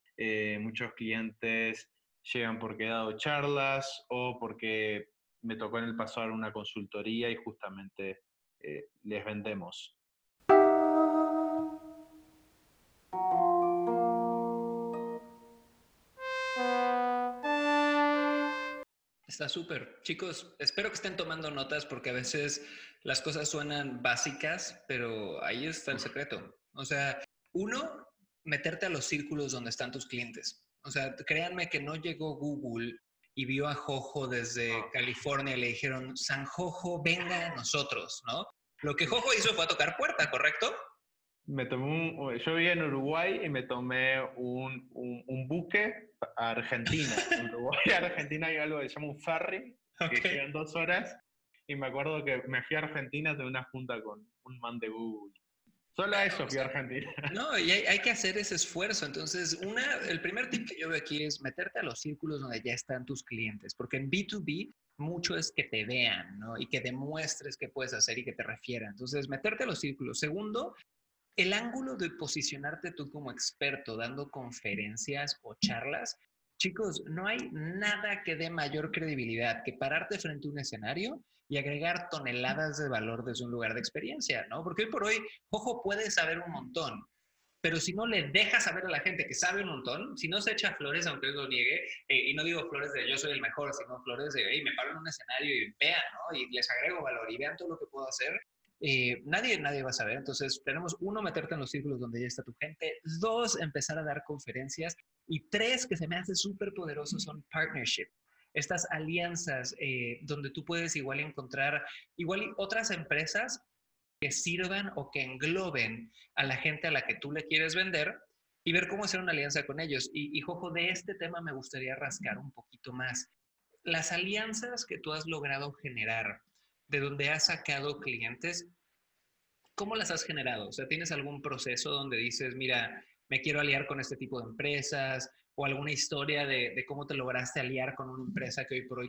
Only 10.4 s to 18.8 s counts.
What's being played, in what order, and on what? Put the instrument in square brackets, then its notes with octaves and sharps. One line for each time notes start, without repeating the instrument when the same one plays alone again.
[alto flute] D#4 [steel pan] G4 [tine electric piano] E5 F#5
[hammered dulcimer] F#3
F3
D6
A#3
D#5
[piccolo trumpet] C5
[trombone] B3
[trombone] D4 [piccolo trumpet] A5
[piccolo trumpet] C5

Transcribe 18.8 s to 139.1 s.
Está súper. Chicos, espero que estén tomando notas porque a veces las cosas suenan básicas, pero ahí está el secreto. O sea, uno, meterte a los círculos donde están tus clientes. O sea, créanme que no llegó Google y vio a Jojo desde ah. California y le dijeron, San Jojo, venga a nosotros, ¿no? Lo que Jojo hizo fue a tocar puerta, ¿correcto? Me tomé un, yo vivía en Uruguay y me tomé un, un, buque a Argentina. En Uruguay a Argentina hay algo que se llama un ferry, que llegan dos horas. Y me acuerdo que me fui a Argentina de una junta con un man de Google. Solo a eso fui a Argentina. No, y hay, que hacer ese esfuerzo. Entonces, una, el primer tip que yo veo aquí es meterte a los círculos donde ya están tus clientes, porque en B2B mucho es que te vean, ¿no? Y que demuestres qué puedes hacer y que te refieran. Entonces, meterte a los círculos. Segundo, el ángulo de posicionarte tú como experto dando conferencias o charlas. Chicos, no hay nada que dé mayor credibilidad que pararte frente a un escenario y agregar toneladas de valor desde un lugar de experiencia, ¿no? Porque hoy por hoy, ojo, puede saber un montón, pero si no le dejas saber a la gente que sabe un montón, si no se echa flores, aunque lo niegue, eh, y no digo flores de yo soy el mejor, sino flores de, hey, me paro en un escenario y vean, ¿no? Y les agrego valor y vean todo lo que puedo hacer, eh, nadie, nadie va a saber. Entonces, tenemos uno, meterte en los círculos donde ya está tu gente. Dos, empezar a dar conferencias. Y tres, que se me hace súper poderoso, son partnership. Estas alianzas eh, donde tú puedes igual encontrar, igual otras empresas que sirvan o que engloben a la gente a la que tú le quieres vender y ver cómo hacer una alianza con ellos. Y, y Jojo, de este tema me gustaría rascar un poquito más. Las alianzas que tú has logrado generar, de donde has sacado clientes, ¿cómo las has generado? O sea, ¿tienes algún proceso donde dices, mira, me quiero aliar con este tipo de empresas? ¿O alguna historia de, cómo te lograste aliar con una empresa que hoy por hoy